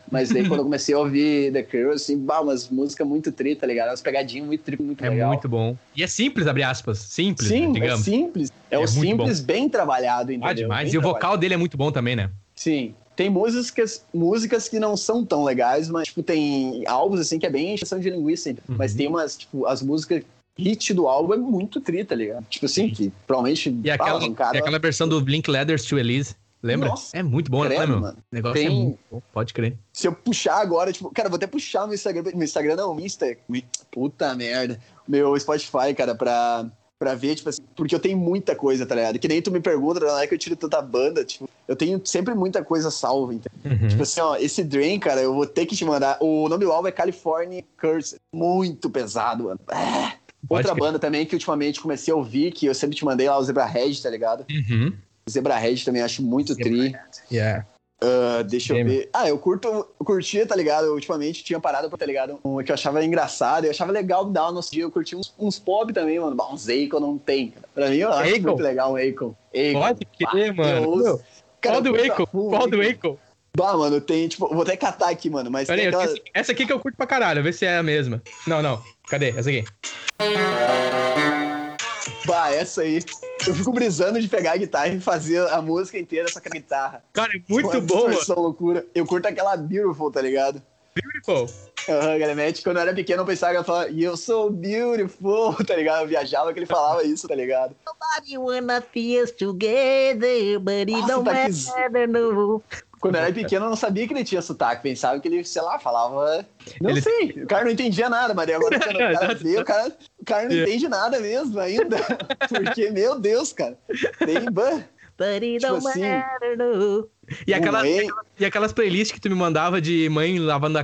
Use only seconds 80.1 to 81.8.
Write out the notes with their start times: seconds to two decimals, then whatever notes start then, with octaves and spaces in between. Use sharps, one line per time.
80.20 G#3
80.35 F#3
80.51 A#2
80.67 B2
80.92 B2
81.16 D3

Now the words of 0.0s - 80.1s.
Mas daí quando eu comecei a ouvir The Cure, assim, bah, umas músicas muito tri, tá ligado? Umas pegadinhas muito tri, muito é legal. É muito bom. E é simples, abre aspas. Simples, Sim, né, digamos. é simples. É, é o simples bom. bem trabalhado, entendeu? Ah, demais. Bem e o vocal dele é muito bom também, né? Sim. Tem músicas, músicas que não são tão legais, mas, tipo, tem álbuns, assim, que é bem questão de linguiça. Uhum. Mas tem umas, tipo, as músicas hit do álbum é muito tri, tá ligado? Tipo assim, que provavelmente. E aquela, cara- aquela versão do Blink Leathers to Elise, lembra? Nossa, é muito bom, né, credo, meu? mano. O negócio é Tem- muito bom, pode crer. Se eu puxar agora, tipo, cara, vou até puxar meu Instagram. Meu Instagram não, meu Insta. Puta merda. Meu Spotify, cara, pra, pra ver, tipo assim, porque eu tenho muita coisa, tá ligado? Que nem tu me pergunta, não é que eu tiro tanta banda, tipo, eu tenho sempre muita coisa salva, entendeu? Uhum. Tipo assim, ó, esse Drain, cara, eu vou ter que te mandar. O nome do álbum é California Curse. Muito pesado, mano. Ah. Pode Outra crer. banda também que ultimamente comecei a ouvir, que eu sempre te mandei lá, o Zebra Red, tá ligado? Uhum. Zebra Red também acho muito tri. Yeah. Ah, deixa eu Game. ver. Ah, eu curto, eu curtia, tá ligado? Eu ultimamente tinha parado pra, tá ligado? Um que eu achava engraçado, eu achava legal dar o nosso dia. Eu curti uns, uns pop também, mano. Bah, uns Akon não tem. cara. Pra mim, eu acho Akon? muito legal um Akon. Pode crer, eu mano. ouço. Meu, Cara, Qual do eu Akon? Qual do Akon? Bah, mano, tem, tipo, vou até catar aqui, mano, mas Pera aí, aquela... essa- aqui que eu curto pra caralho, vê se é a mesma. Não, não. Cadê? Essa aqui.